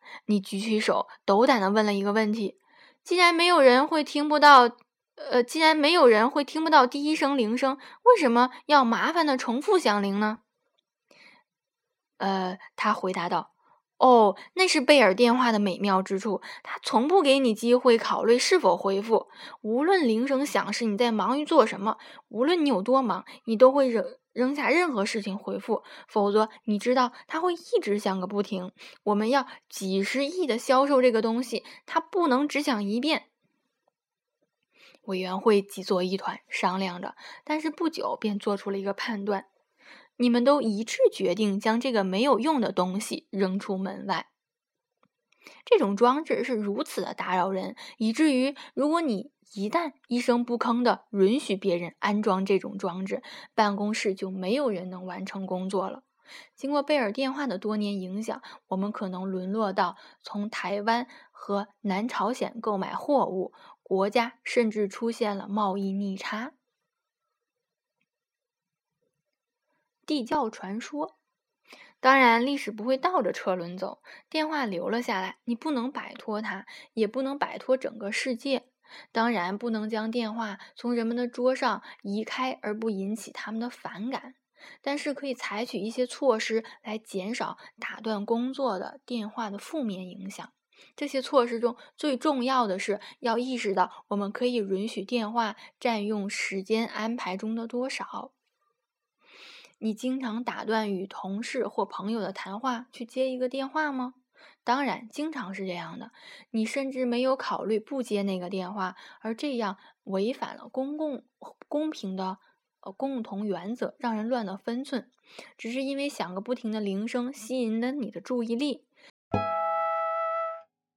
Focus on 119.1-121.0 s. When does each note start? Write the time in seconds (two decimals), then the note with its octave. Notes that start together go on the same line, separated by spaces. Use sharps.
119.34 E5 G#5